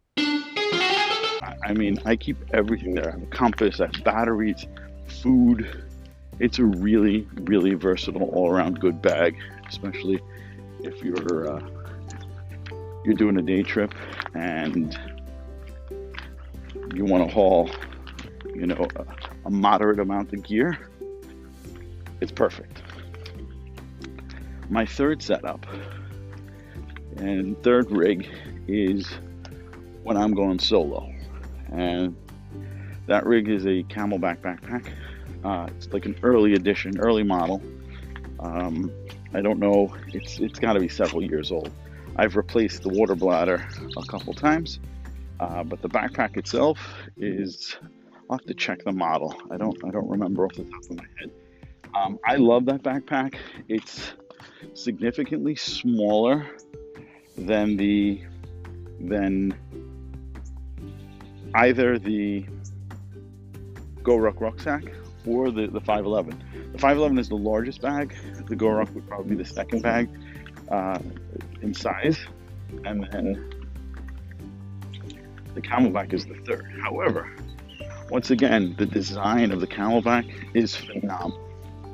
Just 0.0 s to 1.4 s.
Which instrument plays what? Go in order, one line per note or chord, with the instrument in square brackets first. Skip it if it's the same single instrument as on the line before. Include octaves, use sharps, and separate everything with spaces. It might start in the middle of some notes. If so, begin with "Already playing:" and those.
[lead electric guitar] D4
G#4
F4
F#4
G4
G#4
A4
A4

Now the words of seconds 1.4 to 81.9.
I, I mean, I keep everything there. I have a compass, I have batteries, food. It's a really, really versatile, all-around good bag, especially if you're uh, you're doing a day trip and you want to haul, you know, a, a moderate amount of gear. It's perfect. My third setup and third rig is when I'm going solo. And that rig is a CamelBak backpack. Uh, it's like an early edition, early model. Um, I don't know, it's, it's got to be several years old. I've replaced the water bladder a couple times, uh, but the backpack itself is, I'll have to check the model. I don't, I don't remember off the top of my head. Um, I love that backpack. It's significantly smaller than the than either the GoRuck rucksack or the, the 511. The 511 is the largest bag. The GoRuck would probably be the second bag uh, in size, and then the CamelBak is the third. However, once again, the design of the CamelBak is phenomenal.